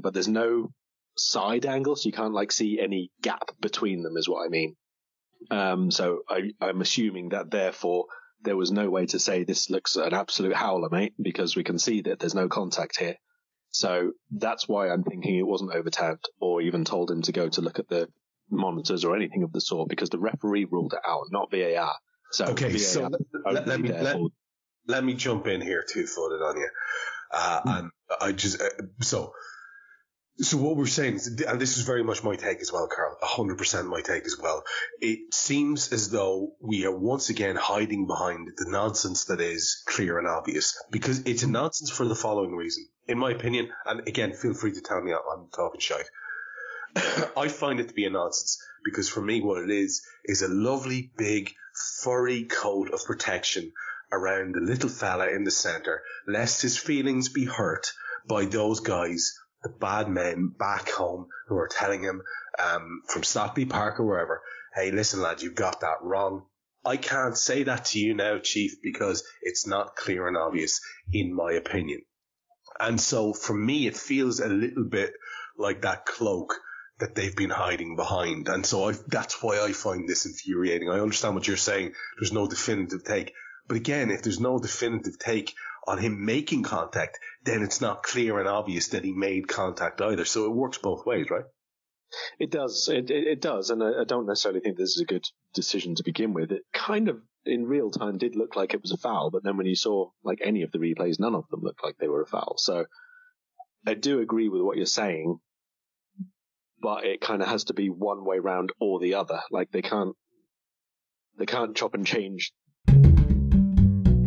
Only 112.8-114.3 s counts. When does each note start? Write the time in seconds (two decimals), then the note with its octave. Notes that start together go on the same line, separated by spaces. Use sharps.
112.88 C#3
113.04 E2
113.17 D3
113.30 C#2
113.51 G3
113.77 G2
114.05 B1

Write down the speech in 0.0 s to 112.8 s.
But there's no side angle, so you can't like see any gap between them, is what I mean. Um, so I, I'm assuming that therefore there was no way to say this looks an absolute howler, mate, because we can see that there's no contact here. So that's why I'm thinking it wasn't overturned or even told him to go to look at the monitors or anything of the sort because the referee ruled it out, not VAR. So okay, VAR so let, let me let, let, me jump in here two footed on you, uh, mm. and I just uh, so so what we're saying, and this is very much my take as well, Karl, 100% my take as well. It seems as though we are once again hiding behind the nonsense that is clear and obvious because it's a nonsense for the following reason. In my opinion, and again, feel free to tell me I'm talking shite. I find it to be a nonsense because for me, what it is, is a lovely big furry coat of protection around the little fella in the center, lest his feelings be hurt by those guys the bad men back home who are telling him um, from Stockley Park or wherever, hey, listen, lad, you've got that wrong. I can't say that to you now, Chief, because it's not clear and obvious, in my opinion. And so for me, it feels a little bit like that cloak that they've been hiding behind. And so I, that's why I find this infuriating. I understand what you're saying. There's no definitive take. But again, if there's no definitive take on him making contact, then it's not clear and obvious that he made contact either. So it works both ways, right? It does. It, it, it does. And I, I, don't necessarily think this is a good decision to begin with. It kind of, in real time, did look like it was a foul. But then when you saw like any of the replays, none of them looked like they were a foul. So I do agree with what you're saying, but it kind of has to be one way round or the other. Like they can't, they can't chop and change